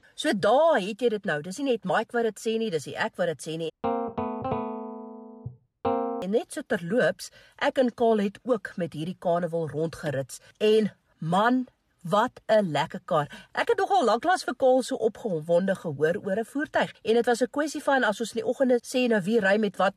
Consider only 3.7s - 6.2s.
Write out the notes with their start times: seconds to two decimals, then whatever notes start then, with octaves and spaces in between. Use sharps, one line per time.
3.84 A#3 C4
4.18 A3 B3
4.44 C4
4.51 A3 B3
5.85 A#3 C4